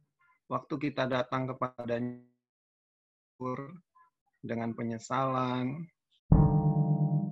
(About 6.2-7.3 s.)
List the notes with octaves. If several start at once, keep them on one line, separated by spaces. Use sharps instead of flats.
D3 D#3 F3 G3